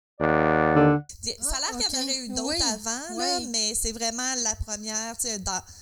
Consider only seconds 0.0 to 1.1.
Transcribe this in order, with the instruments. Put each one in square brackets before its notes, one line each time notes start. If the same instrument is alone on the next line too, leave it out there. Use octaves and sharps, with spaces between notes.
[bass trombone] D#2 [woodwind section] D5 F#5
[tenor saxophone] D3